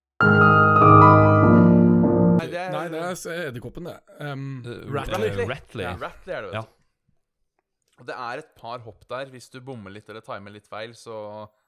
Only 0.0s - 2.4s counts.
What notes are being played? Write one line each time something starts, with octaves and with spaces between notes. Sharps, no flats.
G#2 D#3 G#3 F6
D#6
D#6
G#2 D#3 G#3 D6
B5
A#2 F3 A#3 D4
A#2 F3 A#3 D4